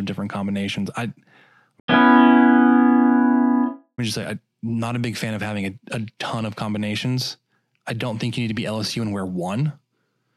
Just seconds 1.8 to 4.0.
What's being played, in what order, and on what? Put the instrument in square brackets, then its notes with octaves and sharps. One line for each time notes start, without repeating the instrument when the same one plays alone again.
[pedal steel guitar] B3 C#4 E4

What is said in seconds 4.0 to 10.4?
me just say, I'm not a big fan of having a, a ton of combinations. I don't think you need to be LSU and wear one.